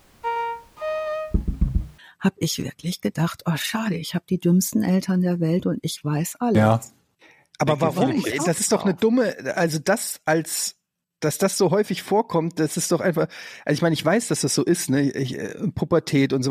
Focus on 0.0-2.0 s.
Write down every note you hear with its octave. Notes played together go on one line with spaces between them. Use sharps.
A#4
D#5
C#4
C4
C#3
D#3